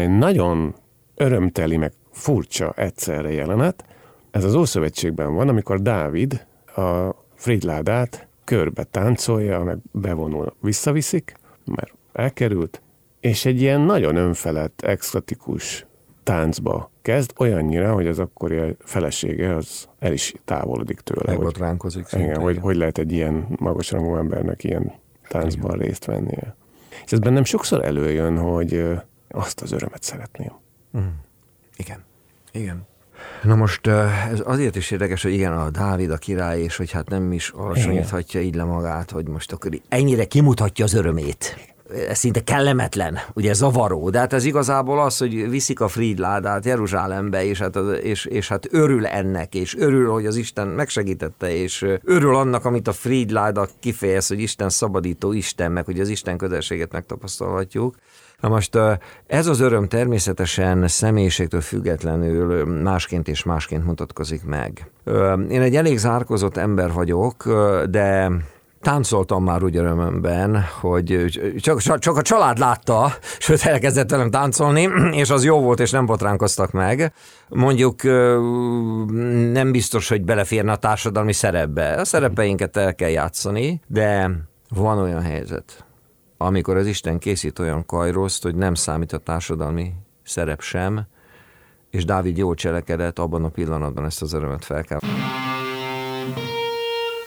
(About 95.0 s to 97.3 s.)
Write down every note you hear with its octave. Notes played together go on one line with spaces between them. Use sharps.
B1 G#3
C3
A#4